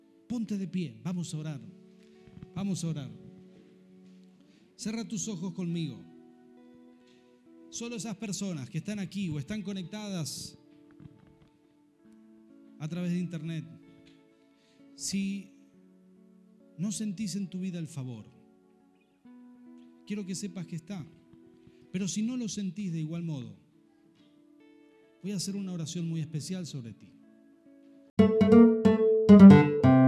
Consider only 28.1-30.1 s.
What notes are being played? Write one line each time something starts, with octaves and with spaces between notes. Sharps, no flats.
A3
A3
A#3
A3
G#3
G3
D3
C3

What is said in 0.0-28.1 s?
Ponte de pie, vamos a orar. Vamos a orar. Cierra tus ojos conmigo. Solo esas personas que están aquí o están conectadas a través de internet, si no sentís en tu vida el favor, quiero que sepas que está. Pero si no lo sentís de igual modo, voy a hacer una oración muy especial sobre ti.